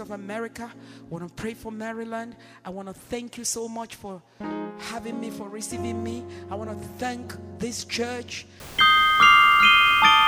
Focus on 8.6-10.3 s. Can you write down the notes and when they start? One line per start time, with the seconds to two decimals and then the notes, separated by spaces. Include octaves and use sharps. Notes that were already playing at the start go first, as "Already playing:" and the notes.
8.79 D#6 G6 C7 G7
9.20 D6 F6 C7 F7
9.60 F6 C7 D#7 G7
10.02 A5 D#6 A6 D7 G7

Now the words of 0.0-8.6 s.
of America. We want to pray for Maryland. I want to thank you so much for having me, for receiving me. I want to thank this church.